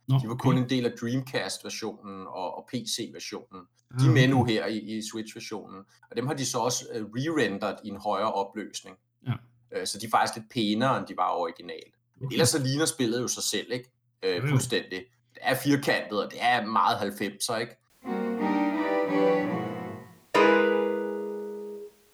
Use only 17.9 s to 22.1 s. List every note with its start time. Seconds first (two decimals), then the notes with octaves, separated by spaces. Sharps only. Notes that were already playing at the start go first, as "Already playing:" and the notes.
18.04 G3 A#3 C4 F#4
18.37 G3 D4 D#4 G4 A#4
18.74 D#4 E4 G4 B4 D5
19.06 E3 F#3 D4 G4 B4 C#5
19.47 G#2 B2 F3 A#3 E4 F#4
20.34 G#3 E4 G#4 A#4 B4 D5